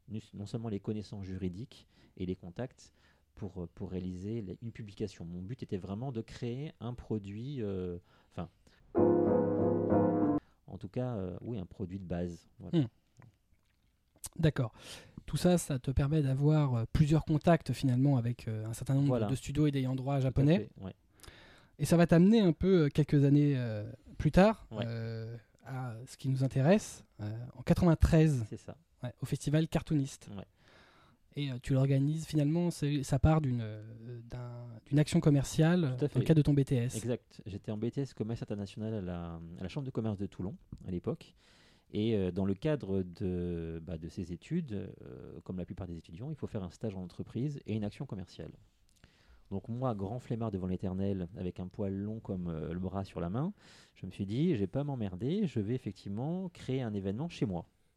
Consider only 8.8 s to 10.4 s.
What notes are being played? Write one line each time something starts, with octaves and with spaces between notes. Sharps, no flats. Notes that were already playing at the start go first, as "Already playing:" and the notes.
G#2 F3 B3 F4 G#4
G#2 F3 B3 F4 G#4
G#2 F3 B3 F4 G#4
G#2 F3 B3 F4 G#4
D3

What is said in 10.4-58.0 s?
en tout cas, euh, oui, un produit de base. Hmm. D'accord. Tout ça, ça te permet d'avoir plusieurs contacts finalement avec un certain nombre de studios et d'ayants droit japonais. Et ça va t'amener un peu quelques années plus tard euh, à ce qui nous intéresse, euh, en 93, ça. au festival Cartooniste. Et euh, tu l'organises finalement, ça part d'une action commerciale dans le cadre de ton BTS. Exact. J'étais en BTS commerce international à la, à la, Chambre de commerce de Toulon à l'époque. Et dans le cadre de, bah, ces études, comme la plupart des étudiants, il faut faire un stage en entreprise et une action commerciale. Donc moi, grand flemmard devant l'éternel, avec un poil long comme euh, le bras sur la main, je me suis dit, je vais pas m'emmerder, je vais effectivement créer un événement chez moi.